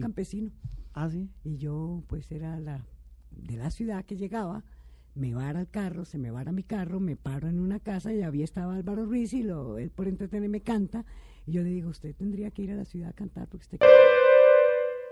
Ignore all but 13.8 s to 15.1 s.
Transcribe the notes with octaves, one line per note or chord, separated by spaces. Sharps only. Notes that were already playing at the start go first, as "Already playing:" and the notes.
B4 C5 D5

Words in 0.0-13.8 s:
un campesino. Ah, sí. Y yo, pues, era la de la ciudad que llegaba, me vara al carro, se me vara mi carro, me paro en una casa y había estaba Álvaro Ruiz y lo, él por entretenerme canta. Y yo le digo, usted tendría que ir a la ciudad a cantar porque usted